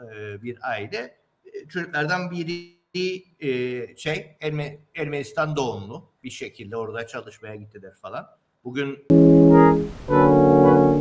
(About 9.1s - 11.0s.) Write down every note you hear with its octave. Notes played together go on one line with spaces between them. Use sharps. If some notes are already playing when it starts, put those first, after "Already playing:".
Already playing: E3 G#3 C#4
G#4 A#4
D3 F#3 A#3 C#4 A4 B4
B4 C#5